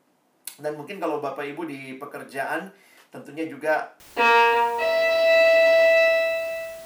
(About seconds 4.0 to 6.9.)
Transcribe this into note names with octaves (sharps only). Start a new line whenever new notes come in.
A#3
E5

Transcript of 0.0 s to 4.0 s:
Dan mungkin kalau Bapak Ibu di pekerjaan tentunya juga